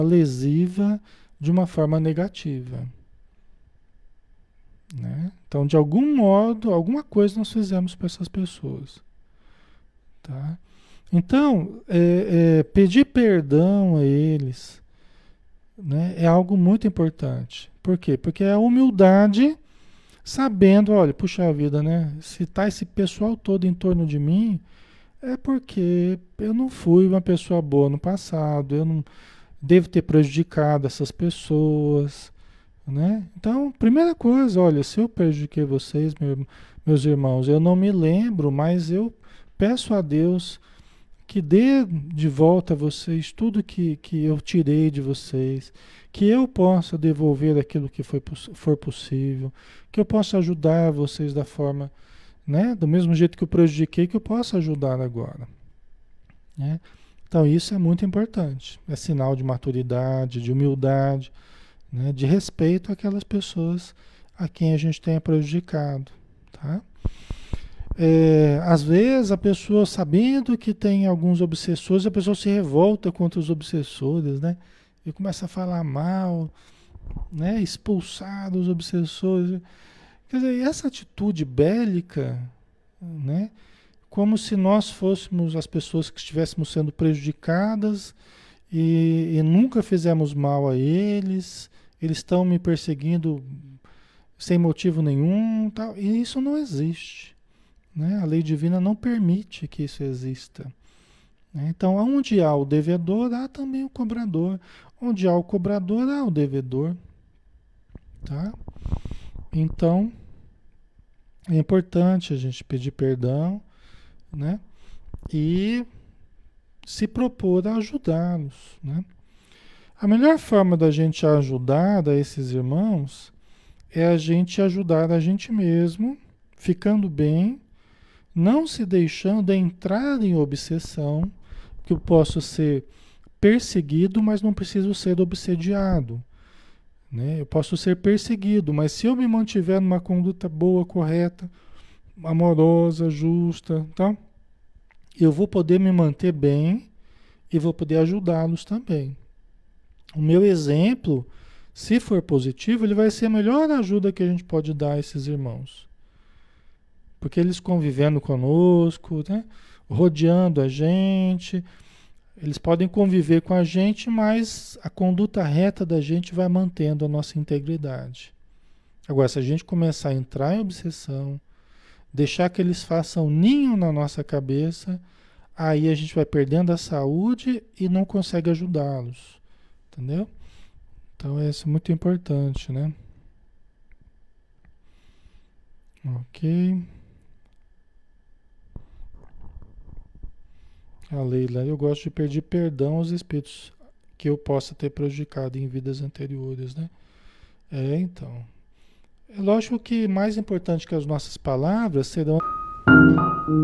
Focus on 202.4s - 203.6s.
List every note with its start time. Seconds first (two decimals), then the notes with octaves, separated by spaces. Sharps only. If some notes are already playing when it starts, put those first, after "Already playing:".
Already playing: D#6
202.87 F2 C3 D#3 F6
203.18 D#6
203.48 D#3